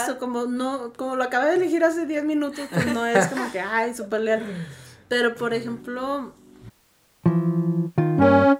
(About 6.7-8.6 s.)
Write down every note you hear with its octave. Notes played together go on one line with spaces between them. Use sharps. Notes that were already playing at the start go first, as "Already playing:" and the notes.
E3 F3
D#3 F4
G2 A#3 C#4